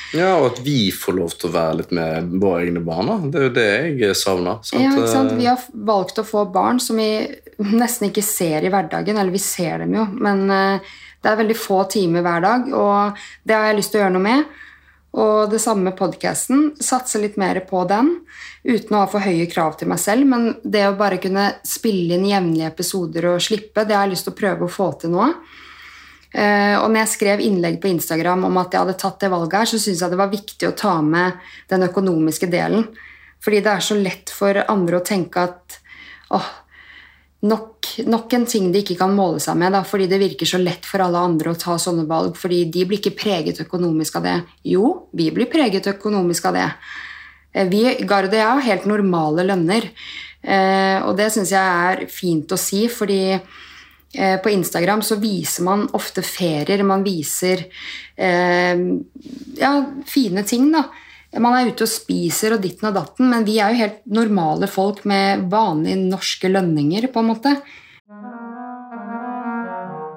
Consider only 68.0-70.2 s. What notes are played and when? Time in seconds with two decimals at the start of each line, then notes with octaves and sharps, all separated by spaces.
68.08 G#3
68.22 B3
68.30 A#3
68.52 B3
68.91 A#3
68.96 G#3
69.08 A#3
69.19 B3
69.40 A#3
69.63 F#3
69.85 D#3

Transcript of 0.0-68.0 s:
Ja, Og at vi får lov til å være litt med våre egne barn. Det er jo det jeg savner. Sant? Ja, ikke sant? Vi har valgt å få barn som vi nesten ikke ser i hverdagen. Eller vi ser dem jo, men eh, det er veldig få timer hver dag, og det har jeg lyst til å gjøre noe med. Og det samme med podkasten. Satse litt mer på den uten å ha for høye krav til meg selv. Men det å bare kunne spille inn jevnlige episoder og slippe, det har jeg lyst til å prøve å få til nå. Eh, og når jeg skrev innlegg på Instagram om at jeg hadde tatt det valget her, så syntes jeg det var viktig å ta med den økonomiske delen. Fordi det er så lett for andre å tenke at åh, nok, nok, en ting de ikke kan måle seg med, da, fordi det virker så lett for alle andre å ta sånne valg. fordi de blir ikke preget økonomisk av det. Jo, vi blir preget økonomisk av det. Eh, vi, Gard og jeg har helt normale lønner, eh, og det syns jeg er fint å si, fordi eh, på Instagram så viser man ofte ferier. Man viser ja, fine ting, da. Man er ute og spiser og ditten og datten, men vi er jo helt normale folk med vanlige norske lønninger, på en måte.